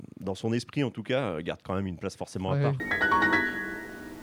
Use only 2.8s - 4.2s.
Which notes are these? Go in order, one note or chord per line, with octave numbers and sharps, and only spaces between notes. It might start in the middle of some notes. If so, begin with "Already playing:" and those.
Already playing: A#6 C#7
G#6 B6
F#6 A#6
A#5 C#6
F#6 A#6
G#6 B6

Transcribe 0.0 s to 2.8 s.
dans son esprit en tout cas, euh, garde quand même une place forcément à part.